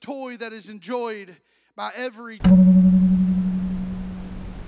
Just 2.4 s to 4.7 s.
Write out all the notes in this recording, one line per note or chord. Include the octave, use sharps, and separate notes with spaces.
F#3 G3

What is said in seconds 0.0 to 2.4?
toy that is enjoyed by every